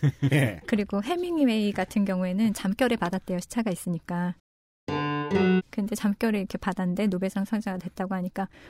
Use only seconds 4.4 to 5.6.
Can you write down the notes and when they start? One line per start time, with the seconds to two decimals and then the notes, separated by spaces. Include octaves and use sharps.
4.88 D3
5.31 G3
5.35 F#3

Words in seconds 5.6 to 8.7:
근데 잠결에 이렇게 받았는데 노벨상 상자가 됐다고 하니까